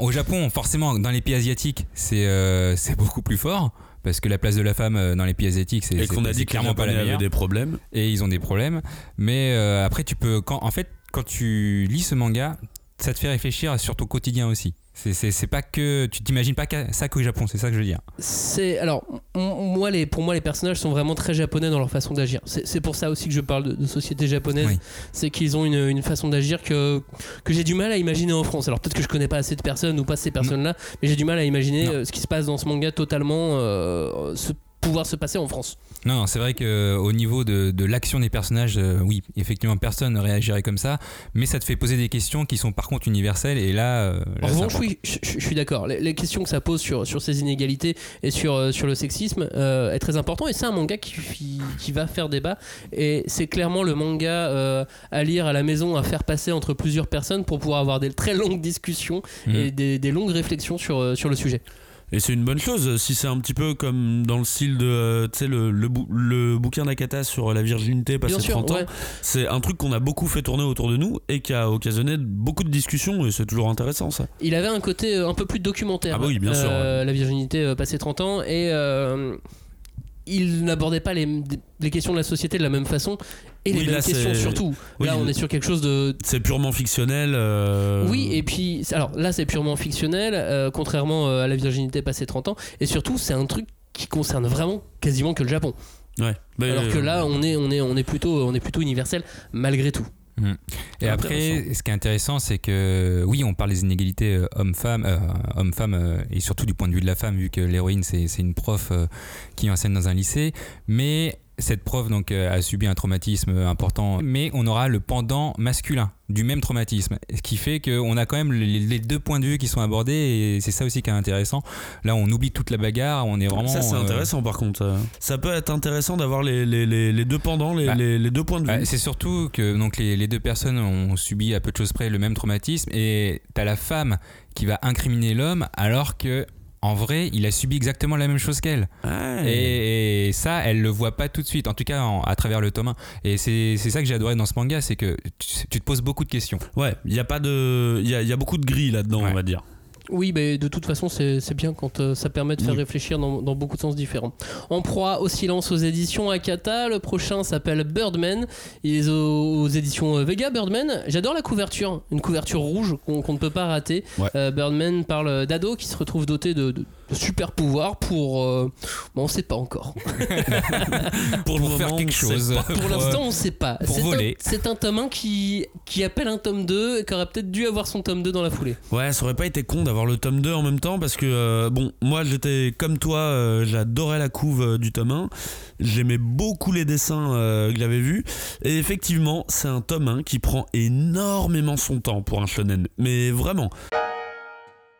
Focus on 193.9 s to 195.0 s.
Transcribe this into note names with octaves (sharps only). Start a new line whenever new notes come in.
A#4 D#5 F#5 G#5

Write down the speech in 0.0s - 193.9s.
Au Japon, forcément, dans les pays asiatiques, c'est euh, c'est beaucoup plus fort. Parce que la place de la femme euh, dans les pays asiatiques, c'est qu'on a dit clairement pas la meilleure. des problèmes. Et ils ont des problèmes. Mais euh, après, tu peux. Quand, en fait, quand tu lis ce manga, ça te fait réfléchir sur ton quotidien aussi. C'est- pas que. Tu t'imagines pas ça qu'au Japon, c'est ça que je veux dire. C'est alors moi les pour moi les personnages sont vraiment très japonais dans leur façon d'agir. C'est pour ça aussi que je parle de, de société japonaise. Oui. C'est qu'ils ont une, une façon d'agir que que j'ai du mal à imaginer en France. Alors peut-être que je connais pas assez de personnes ou pas ces personnes-là, mais j'ai du mal à imaginer Non. euh, ce qui se passe dans ce manga totalement euh, pouvoir se passer en France. Non, non, c'est vrai que au niveau de, de l'action des personnages, euh, oui, effectivement, personne ne réagirait comme ça, mais ça te fait poser des questions qui sont par contre universelles, et là. euh, là, En revanche, oui, je, je- je suis d'accord. Les, les questions que ça pose sur, sur ces inégalités et sur, euh, sur le sexisme euh, est très important. Et c'est un manga qui, qui, qui va faire débat. Et c'est clairement le manga euh, à lire à la maison, à faire passer entre plusieurs personnes pour pouvoir avoir des très longues discussions et des, des longues réflexions sur, euh, sur le sujet. Et c'est une bonne chose si c'est un petit peu comme dans le style de euh, tu sais le, le, bou- le bouquin d'Akata sur la virginité passé Bien sûr, 30 ans. ouais. C'est un truc qu'on a beaucoup fait tourner autour de nous et qui a occasionné beaucoup de discussions et c'est toujours intéressant ça. Il avait un côté euh, un peu plus documentaire. Ah bah oui, bien sûr, Euh, La virginité passée 30 ans. Et euh, il n'abordait pas les, les questions de la société de la même façon. Et Oui, les là, mêmes questions surtout. oui, là, on est sur quelque chose de, C'est purement fictionnel. euh, Oui, et puis, alors là, c'est purement fictionnel, euh, contrairement euh, à la virginité passée 30 ans. Et surtout, c'est un truc qui concerne vraiment quasiment que le Japon. ouais. Alors que là, on est, on est, on est plutôt, on est plutôt universel malgré tout. Et après, ce qui est intéressant, c'est que oui, on parle des inégalités homme-femme, euh, homme-femme, euh, et surtout du point de vue de la femme, vu que l'héroïne c'est c'est une prof euh, qui enseigne dans un lycée, mais cette prof donc euh, a subi un traumatisme important, mais on aura le pendant masculin du même traumatisme, ce qui fait qu'on a quand même les, deux points de vue qui sont abordés, et c'est ça aussi qui est intéressant. Là, on oublie toute la bagarre, on est vraiment. ça c'est euh, intéressant par contre. ça. Peut être intéressant d'avoir les, les, les, les deux pendants, les, Bah, les, deux points de vue. Ouais, c'est surtout que donc les, les deux personnes ont subi à peu de choses près le même traumatisme et t'as la femme qui va incriminer l'homme alors que en vrai il a subi exactement la même chose qu'elle Ouais. et, et ça elle le voit pas tout de suite en tout cas en- à travers le tome 1 et c'est ça que j'ai adoré dans ce manga c'est que tu, tu te poses beaucoup de questions Ouais, il y a pas de, il y y a beaucoup de gris là-dedans, Ouais. on va dire. Oui, mais de toute façon, c'est bien quand euh, ça permet de faire Oui. réfléchir dans, dans beaucoup de sens différents. En proie au silence aux éditions Akata, le prochain s'appelle Birdman. Il est aux, aux éditions euh, Vega Birdman. J'adore la couverture, une couverture rouge qu'on ne peut pas rater. Ouais. Euh, Birdman parle d'ado qui se retrouve doté de super pouvoirs pour. euh, bon, on sait pas encore. Pour, le pour faire moment, quelque chose pas. Pour l'instant, on sait pas. pour C'est un- voler. C'est un, tome 1 qui, qui appelle un tome 2 et qui aurait peut-être dû avoir son tome 2 dans la foulée. Ouais, ça aurait pas été con d'avoir le tome 2 en même temps parce que, euh, bon, moi j'étais comme toi, euh, j'adorais la couve euh, du tome 1. J'aimais beaucoup les dessins que j'avais vus. Et effectivement, c'est un tome 1 qui prend énormément son temps pour un shonen. Mais vraiment,